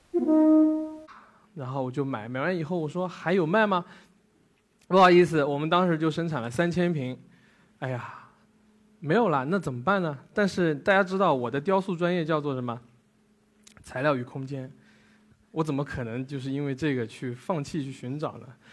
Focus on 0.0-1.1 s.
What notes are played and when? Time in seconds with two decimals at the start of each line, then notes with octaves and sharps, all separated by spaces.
0.14 F4
0.20 B3
0.26 D#4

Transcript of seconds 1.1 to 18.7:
然后我就买。买完以后我说还有卖吗？不好意思，我们当时就生产了三千瓶。哎呀，没有啦，那怎么办呢？但是大家知道我的雕塑专业叫做什么？材料与空间。我怎么可能就是因为这个去放弃去寻找呢？